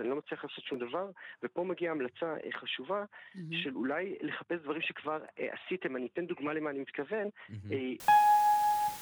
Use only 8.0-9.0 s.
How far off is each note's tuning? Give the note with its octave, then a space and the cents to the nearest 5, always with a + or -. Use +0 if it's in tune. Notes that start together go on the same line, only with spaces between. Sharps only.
G#5 +10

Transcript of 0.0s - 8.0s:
אני לא מצליח לעשות שום דבר, ופה מגיעה המלצה אה, חשובה, mm-hmm. של אולי לחפש דברים שכבר אה, עשיתם. אני אתן דוגמה למה אני מתכוון. Mm-hmm. אה,